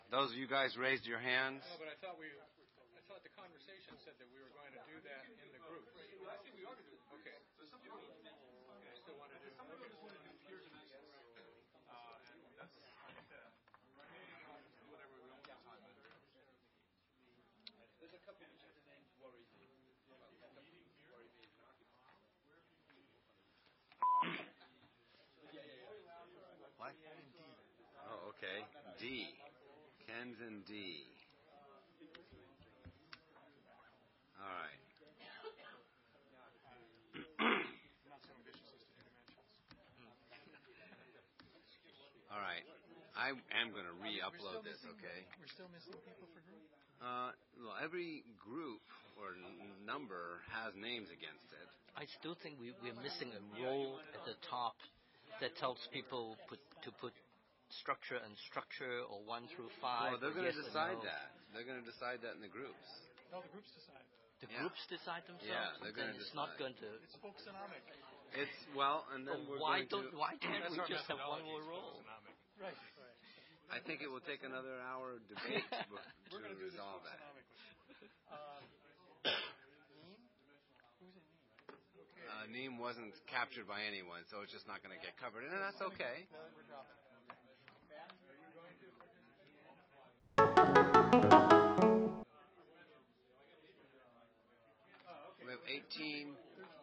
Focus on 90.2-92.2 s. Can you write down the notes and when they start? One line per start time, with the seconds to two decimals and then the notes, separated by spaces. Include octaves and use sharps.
90.38 G#1 A4 C#5
90.57 F#4 A4
90.66 F#2 C#3
90.75 G#4 B4
90.94 A1 F#4 A4
91.13 B3
91.23 G#2 D#3
91.31 D#4 F#4
91.50 G#2 E4 G#4
91.78 F#3 A3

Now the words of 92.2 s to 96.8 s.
We have 18